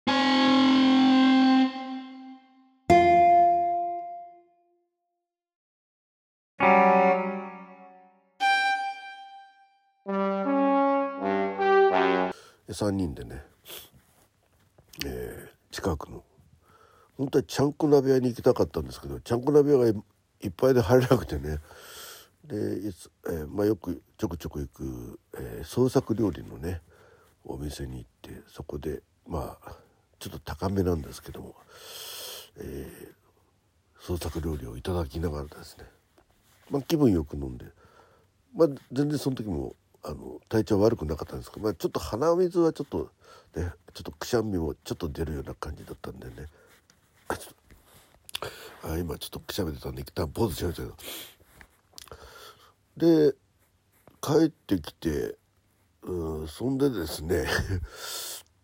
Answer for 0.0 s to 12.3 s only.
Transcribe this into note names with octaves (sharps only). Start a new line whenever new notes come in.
C4 G#5
F4
F#3 G3 C#4
G5
G3
C#4
G2
G4
F#2